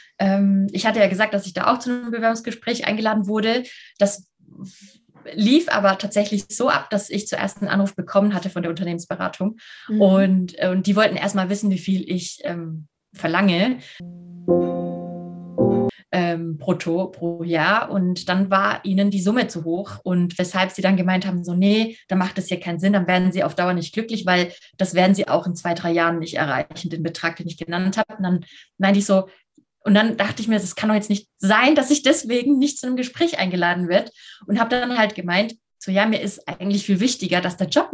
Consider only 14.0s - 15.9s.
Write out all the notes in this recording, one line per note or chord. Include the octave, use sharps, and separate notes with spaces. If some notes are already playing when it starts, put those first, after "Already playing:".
Already playing: F3
F3 C4 F4 C5
A#2 G3 A#3 F4 C5